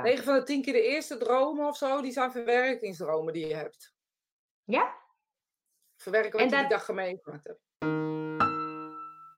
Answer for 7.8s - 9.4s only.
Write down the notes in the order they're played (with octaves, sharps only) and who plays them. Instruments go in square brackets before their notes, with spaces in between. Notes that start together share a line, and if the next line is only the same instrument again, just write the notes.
[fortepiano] D#3
[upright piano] E6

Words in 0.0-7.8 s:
9 van de 10 keer de eerste dromen of zo, die zijn verwerkingsdromen die je hebt. Ja? Verwerken wat En je dat- die dag meegemaakt hebt.